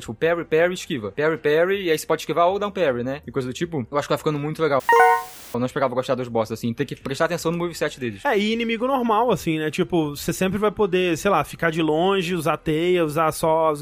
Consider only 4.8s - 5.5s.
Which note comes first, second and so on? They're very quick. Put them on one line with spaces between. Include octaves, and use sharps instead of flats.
A#5 A#4 C6 F#5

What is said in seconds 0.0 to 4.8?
tipo, parry, parry, esquiva. Parry, parry, e aí você pode esquivar ou dar um parry, né? E coisa do tipo. Eu acho que vai ficando muito legal.